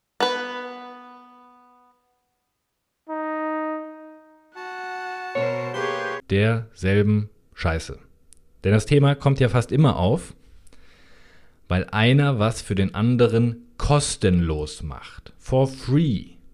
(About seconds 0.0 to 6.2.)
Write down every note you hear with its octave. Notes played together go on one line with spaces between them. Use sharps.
B3 B4
D#4
F#4 F#5 A5
B2 A#4 C5 C#5
A#3 G4 G#4 B4 C#5 C6 G6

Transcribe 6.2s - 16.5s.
derselben Scheiße. Denn das Thema kommt ja fast immer auf, weil einer was für den anderen kostenlos macht. For free.